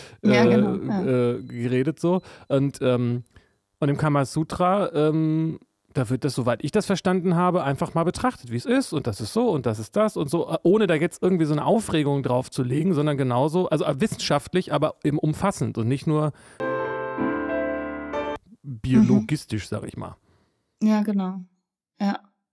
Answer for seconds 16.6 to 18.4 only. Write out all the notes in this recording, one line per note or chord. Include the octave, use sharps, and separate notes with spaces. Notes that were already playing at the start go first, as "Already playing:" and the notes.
Already playing: C3 A3 C4 E4 A4 C5
A4
C5
D2 D3 C4 E4
C5 E5
A4 D5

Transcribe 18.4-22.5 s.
biologistisch, mhm. sag ich mal. Ja, genau. Ja.